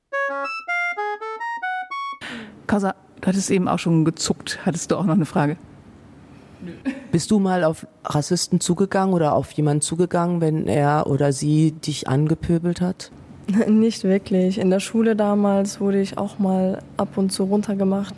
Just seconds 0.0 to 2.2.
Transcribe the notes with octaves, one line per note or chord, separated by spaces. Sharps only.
C#5
C#4
E6
F5
G#4
A4
A#5
F#5
C#6